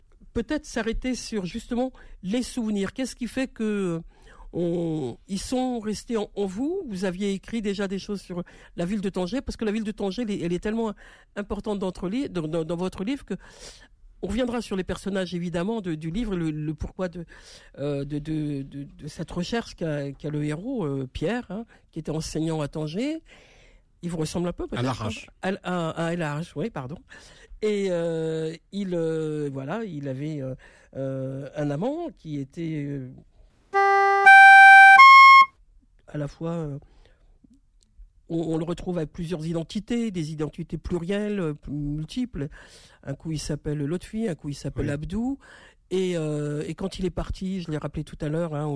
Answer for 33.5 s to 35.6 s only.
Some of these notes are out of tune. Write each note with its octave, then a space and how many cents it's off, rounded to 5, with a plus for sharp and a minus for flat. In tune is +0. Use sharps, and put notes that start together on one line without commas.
G4 +15
G5 -5
C#6 -45